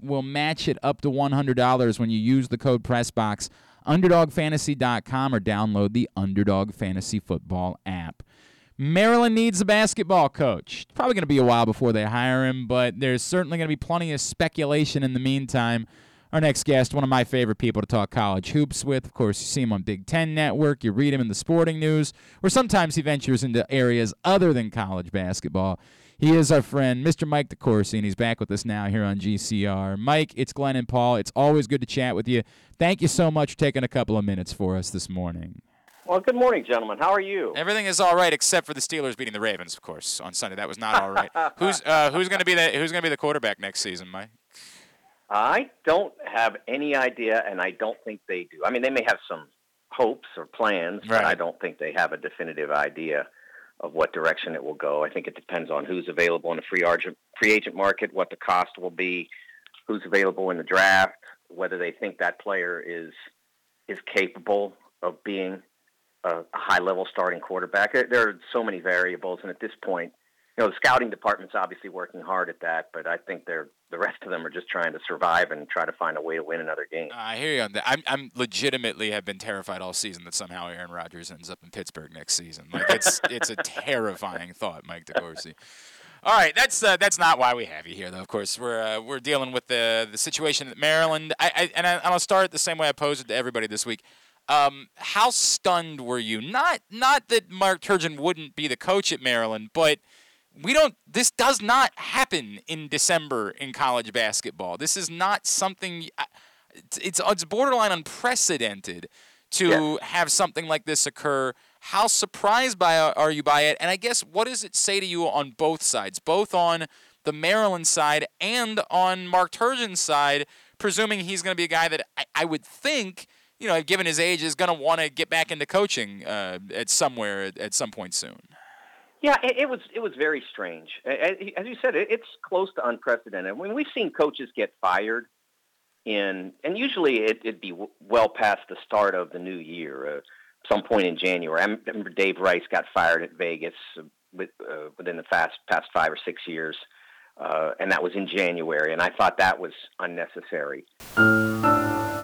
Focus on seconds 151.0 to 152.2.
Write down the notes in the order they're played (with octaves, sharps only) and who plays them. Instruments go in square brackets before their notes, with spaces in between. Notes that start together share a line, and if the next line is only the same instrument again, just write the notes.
[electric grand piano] A2 [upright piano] F6
[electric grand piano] D4 [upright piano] E6